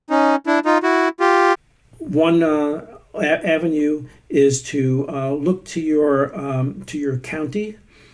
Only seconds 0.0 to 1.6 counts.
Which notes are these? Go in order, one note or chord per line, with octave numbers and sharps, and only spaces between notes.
C#4 D#4
D4 E4
D#4 F4
E4 F#4
F4 G4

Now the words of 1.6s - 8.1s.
One uh, a- avenue is to uh, look to your um, to your county